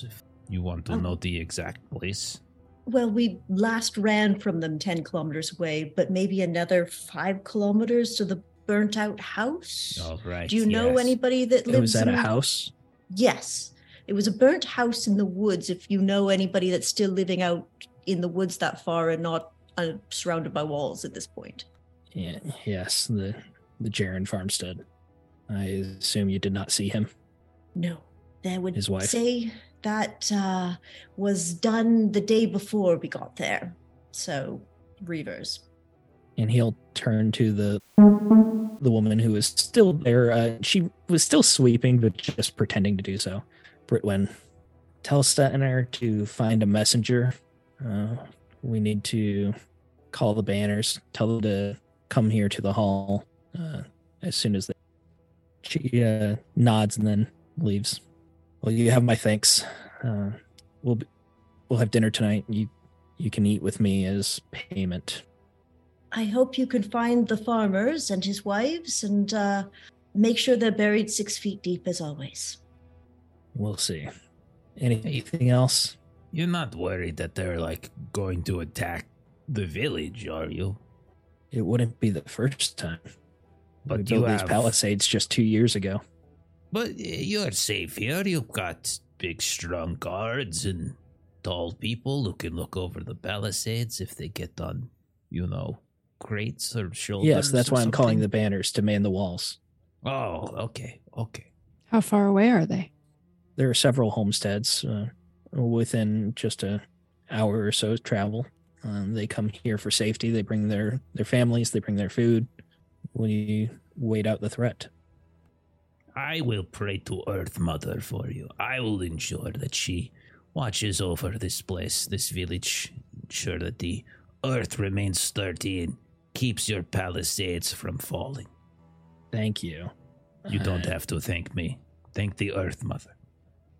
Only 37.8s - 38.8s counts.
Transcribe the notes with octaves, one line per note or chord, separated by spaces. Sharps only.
G#3
A3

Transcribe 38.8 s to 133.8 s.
the woman who is still there. Uh, she was still sweeping, but just pretending to do so. Britwin, tell Stettner to find a messenger. Uh, we need to call the banners. Tell them to come here to the hall uh, as soon as they. She uh, nods and then leaves. Well, you have my thanks. Uh, we'll be, we'll have dinner tonight. You you can eat with me as payment. I hope you can find the farmers and his wives and uh, make sure they're buried six feet deep as always. We'll see. Anything else? You're not worried that they're like going to attack the village, are you? It wouldn't be the first time. But we built these have- palisades just two years ago. But you're safe here. You've got big, strong guards and tall people who can look over the palisades if they get on, you know, crates or shoulders. Yes, that's or why I'm calling the banners to man the walls. Oh, okay, okay. How far away are they? There are several homesteads uh, within just a hour or so's travel. Um, they come here for safety. They bring their their families. They bring their food. We wait out the threat. I will pray to Earth Mother for you. I will ensure that she watches over this place, this village, ensure that the earth remains sturdy and keeps your palisades from falling. Thank you. You don't Uh, have to thank me. Thank the Earth Mother.